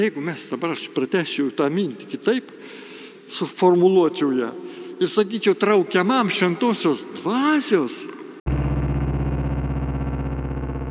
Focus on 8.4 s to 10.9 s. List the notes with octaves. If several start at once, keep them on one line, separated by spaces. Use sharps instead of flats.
C2 D3